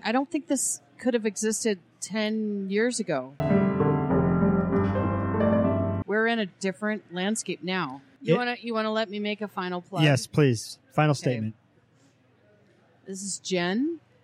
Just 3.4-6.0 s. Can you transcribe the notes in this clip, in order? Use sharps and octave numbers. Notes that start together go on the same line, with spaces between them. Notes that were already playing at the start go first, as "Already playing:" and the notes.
Already playing: F2 D3 E5
G3
D3
F1
G3
G2
C5
E3
A3
D5
D5
G2 E5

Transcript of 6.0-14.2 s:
We're in a different landscape now. You wanna you wanna let me make a final plug? Yes, please. Final statement. This is Jen